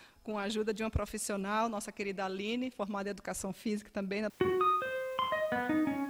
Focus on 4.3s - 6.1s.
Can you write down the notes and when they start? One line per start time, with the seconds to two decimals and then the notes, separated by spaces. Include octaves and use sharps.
4.41 F#4
4.61 D#6
4.82 C5
5.19 C6
5.32 D#5
5.52 B3
5.69 D#4
5.87 C#4